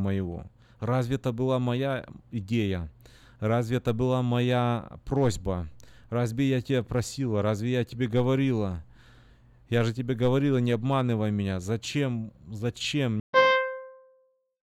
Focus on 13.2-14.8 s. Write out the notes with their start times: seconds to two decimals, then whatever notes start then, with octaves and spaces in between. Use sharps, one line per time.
13.35 C5